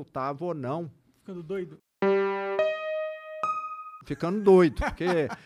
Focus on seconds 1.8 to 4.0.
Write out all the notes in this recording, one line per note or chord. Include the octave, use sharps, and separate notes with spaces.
G3
D#5
D#6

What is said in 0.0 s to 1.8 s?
eu estava ou não Ficando doido.